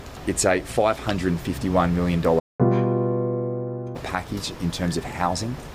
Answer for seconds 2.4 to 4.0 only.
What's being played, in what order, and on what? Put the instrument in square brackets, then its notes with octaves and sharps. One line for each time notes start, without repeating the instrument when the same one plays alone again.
[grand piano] B2 G3 B3 F4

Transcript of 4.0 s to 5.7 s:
package in terms of housing.